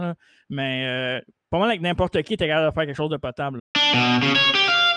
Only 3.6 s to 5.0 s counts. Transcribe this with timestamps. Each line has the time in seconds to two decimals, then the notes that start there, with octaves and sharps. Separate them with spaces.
3.76 D4
3.94 B2
4.23 C#3
4.36 C#5
4.55 G4
4.68 F5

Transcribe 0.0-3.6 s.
là. Mais euh, pas mal avec n'importe qui, t'es capable de faire quelque chose de potable,